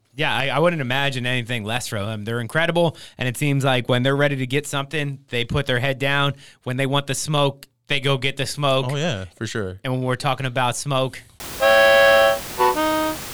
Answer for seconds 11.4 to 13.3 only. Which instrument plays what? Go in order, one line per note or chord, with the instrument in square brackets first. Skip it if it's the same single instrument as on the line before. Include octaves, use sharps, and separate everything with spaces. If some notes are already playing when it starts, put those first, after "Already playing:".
[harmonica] C#5 E5 G5
F#4 B4 A5
D#4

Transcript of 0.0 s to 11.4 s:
Yeah, I, I wouldn't imagine anything less from them. They're incredible, and it seems like when they're ready to get something, they put their head down. When they want the smoke, they go get the smoke. Oh yeah, for sure. And when we're talking about smoke,